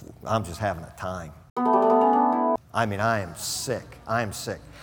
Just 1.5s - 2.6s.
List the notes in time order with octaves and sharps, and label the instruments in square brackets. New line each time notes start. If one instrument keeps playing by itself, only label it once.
[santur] B3
A3
G3
A3
B3
C#4
D4
E4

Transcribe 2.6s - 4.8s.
I mean, I am sick. I am sick.